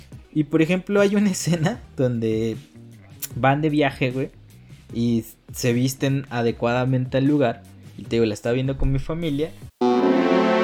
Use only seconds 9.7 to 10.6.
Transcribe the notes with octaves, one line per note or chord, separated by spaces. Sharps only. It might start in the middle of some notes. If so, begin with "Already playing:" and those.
B2 F#3 A3 C4
F#2
F2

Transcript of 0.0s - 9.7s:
Y por ejemplo, hay una escena donde van de viaje, güey, y se visten adecuadamente al lugar. Y te digo, la estaba viendo con mi familia.